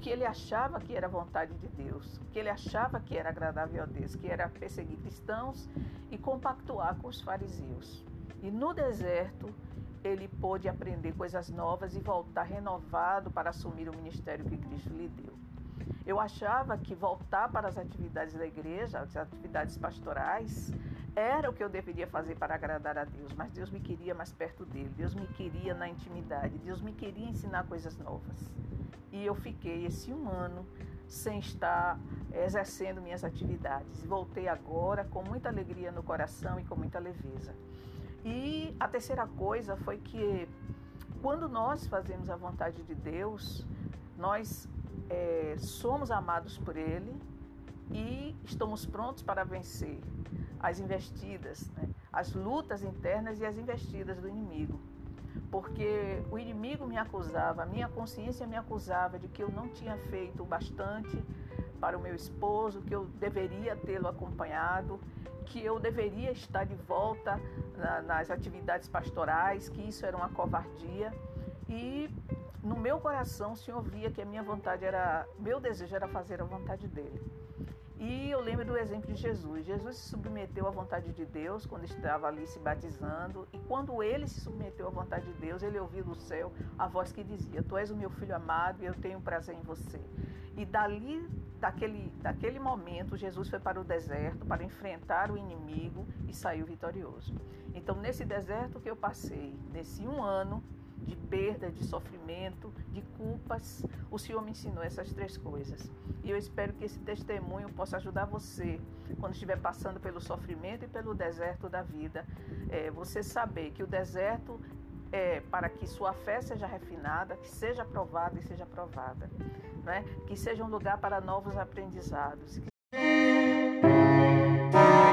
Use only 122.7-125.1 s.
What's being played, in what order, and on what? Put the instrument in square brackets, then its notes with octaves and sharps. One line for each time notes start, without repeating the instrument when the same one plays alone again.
[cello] C4 D#4
[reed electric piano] G#2 E4 G4 [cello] C#3
[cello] D3 F3 [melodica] G3 D#4 [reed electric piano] F#4